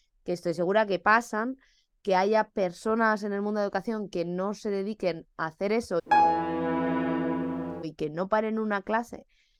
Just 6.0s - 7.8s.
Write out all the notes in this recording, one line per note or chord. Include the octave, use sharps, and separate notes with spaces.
F2 E3 G#5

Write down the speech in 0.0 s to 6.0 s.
que estoy segura que pasan, que haya personas en el mundo de educación que no se dediquen a hacer eso